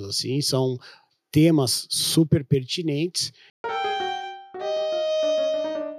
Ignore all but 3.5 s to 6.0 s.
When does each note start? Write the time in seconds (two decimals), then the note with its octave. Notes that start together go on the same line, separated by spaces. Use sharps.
3.64 A#4
3.69 A4 G5
3.84 G#4
4.00 F#4
4.54 F#4
4.61 G4 D#5
4.76 G4
4.92 F4
5.23 D4
5.38 C#4
5.54 D4
5.64 D#4
5.75 D4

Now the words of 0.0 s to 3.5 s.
assim, são temas super pertinentes